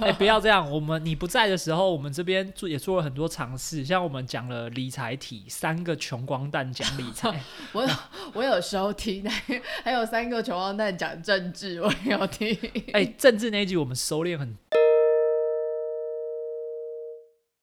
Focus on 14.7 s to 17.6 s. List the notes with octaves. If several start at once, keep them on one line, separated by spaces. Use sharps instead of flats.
A#4 D#5